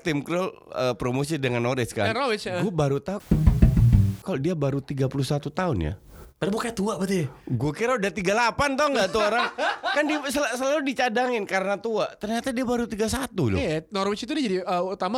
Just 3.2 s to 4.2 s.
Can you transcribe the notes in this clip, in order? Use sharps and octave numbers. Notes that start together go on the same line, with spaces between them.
D#3
C#3
C3
A#2
G2